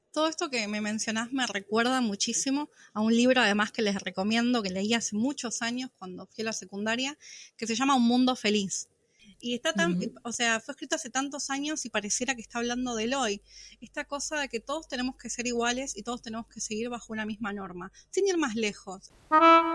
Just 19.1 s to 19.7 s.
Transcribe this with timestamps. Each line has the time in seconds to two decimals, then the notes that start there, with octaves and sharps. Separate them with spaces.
19.32 D#4
19.40 E4